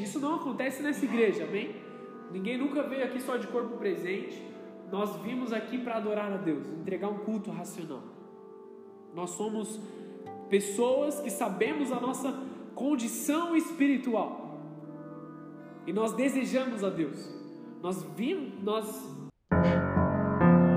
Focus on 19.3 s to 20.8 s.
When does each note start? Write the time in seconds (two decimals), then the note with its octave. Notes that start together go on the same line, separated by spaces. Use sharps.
19.52 F#1 F3
19.81 F#3
19.96 F#1
20.11 G#3
20.40 F3 B3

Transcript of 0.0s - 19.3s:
Isso não acontece nessa igreja, amém? Ninguém nunca veio aqui só de corpo presente. Nós vimos aqui para adorar a Deus, entregar um culto racional. Nós somos pessoas que sabemos a nossa condição espiritual e nós desejamos a Deus. Nós, nós